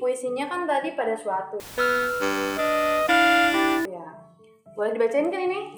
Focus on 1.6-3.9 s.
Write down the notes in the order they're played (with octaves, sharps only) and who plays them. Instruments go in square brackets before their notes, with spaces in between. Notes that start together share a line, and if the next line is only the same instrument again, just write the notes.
[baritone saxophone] B3 [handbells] B4 E6 F6
[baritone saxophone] G2
[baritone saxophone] D4 [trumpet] D#5
[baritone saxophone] D4 [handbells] E4 [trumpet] F5
[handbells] E4 A6 [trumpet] G4